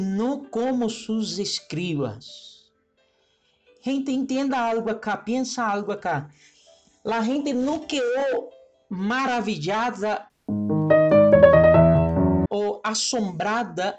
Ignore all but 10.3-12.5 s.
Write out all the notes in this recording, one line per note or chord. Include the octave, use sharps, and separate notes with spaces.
G#2
D#3
D#3 D#5
G#2 D5
E2 C#5
C#5
E2 D#5
D#5
E2 E5
E2
F#2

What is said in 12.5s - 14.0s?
ou assombrada